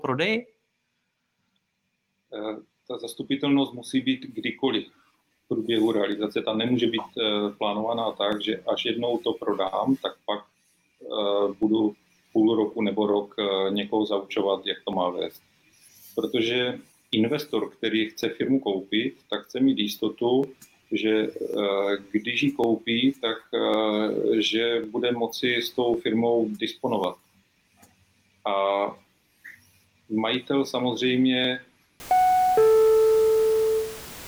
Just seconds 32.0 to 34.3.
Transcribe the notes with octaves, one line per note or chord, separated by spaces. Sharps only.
F#5
A4